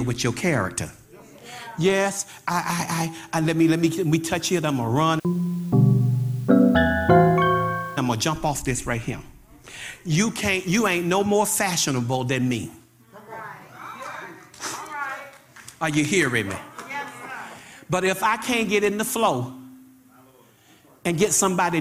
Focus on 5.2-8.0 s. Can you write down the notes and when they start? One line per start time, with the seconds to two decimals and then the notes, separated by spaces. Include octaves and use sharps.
5.25 F3
5.72 B2 D3 G3
6.49 G3 B3 C#4 E5
6.74 E2 E5 G#5 F#6 G#6 A6
7.09 A2 E3 F#4 C5 F5 C6
7.38 C#6 G6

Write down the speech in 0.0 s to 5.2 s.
with your character. Yes, I, I, I, I let me let me let me touch it. I'm gonna run.